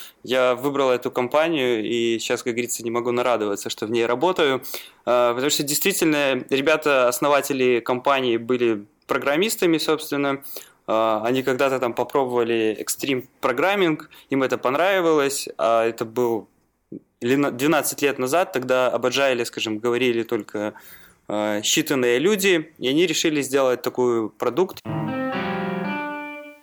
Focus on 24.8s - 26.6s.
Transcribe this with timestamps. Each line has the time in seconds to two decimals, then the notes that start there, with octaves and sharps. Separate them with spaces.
24.86 A2 D#3
25.08 C4
25.32 F3 G3 F#4 G4 C#5
25.84 D4